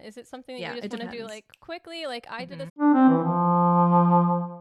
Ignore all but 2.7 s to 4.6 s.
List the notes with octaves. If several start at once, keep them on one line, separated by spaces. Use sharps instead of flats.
D4
C4
E3
F3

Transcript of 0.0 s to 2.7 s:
Is it something that Yeah, you just want to do like quickly? Like I did a Mhm.